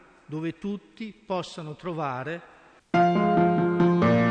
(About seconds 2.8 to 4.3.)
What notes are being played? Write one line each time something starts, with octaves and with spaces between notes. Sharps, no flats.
F3 F5
G#3
F3
F3
F3
A#2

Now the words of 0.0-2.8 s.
dove tutti possano trovare